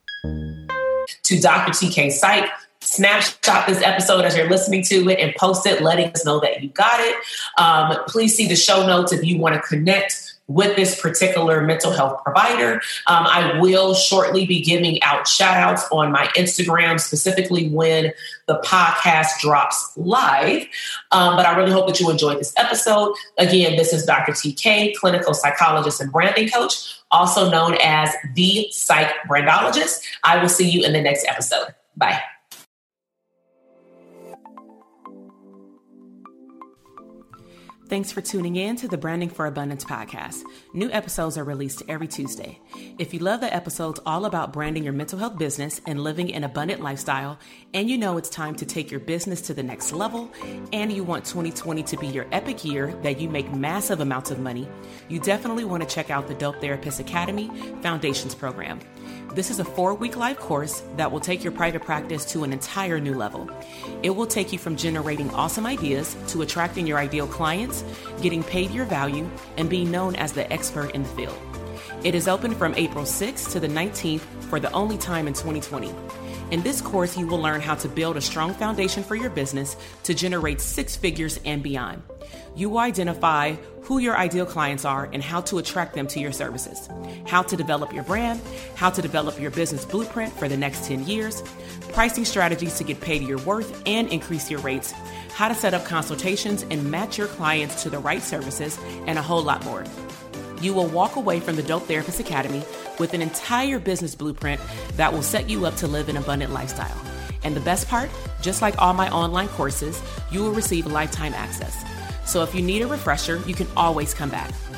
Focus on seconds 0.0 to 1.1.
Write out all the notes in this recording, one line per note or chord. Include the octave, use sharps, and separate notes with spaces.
G#6
D#2
C5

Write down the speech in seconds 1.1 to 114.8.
to Dr. TK Psych. Snapshot this episode as you're listening to it and post it, letting us know that you got it. Um, please see the show notes if you want to connect with this particular mental health provider. Um, I will shortly be giving out shout outs on my Instagram, specifically when the podcast drops live. Um, but I really hope that you enjoyed this episode. Again, this is Dr. TK, clinical psychologist and branding coach, also known as the Psych Brandologist. I will see you in the next episode. Bye. Thanks for tuning in to the Branding for Abundance podcast. New episodes are released every Tuesday. If you love the episodes all about branding your mental health business and living an abundant lifestyle, and you know it's time to take your business to the next level, and you want 2020 to be your epic year that you make massive amounts of money, you definitely want to check out the Dope Therapist Academy Foundations program. This is a four week live course that will take your private practice to an entire new level. It will take you from generating awesome ideas to attracting your ideal clients, getting paid your value, and being known as the expert in the field. It is open from April 6th to the 19th for the only time in 2020. In this course, you will learn how to build a strong foundation for your business to generate six figures and beyond. You will identify who your ideal clients are and how to attract them to your services, how to develop your brand, how to develop your business blueprint for the next 10 years, pricing strategies to get paid your worth and increase your rates, how to set up consultations and match your clients to the right services, and a whole lot more. You will walk away from the Dope Therapist Academy with an entire business blueprint that will set you up to live an abundant lifestyle. And the best part, just like all my online courses, you will receive lifetime access. So if you need a refresher, you can always come back.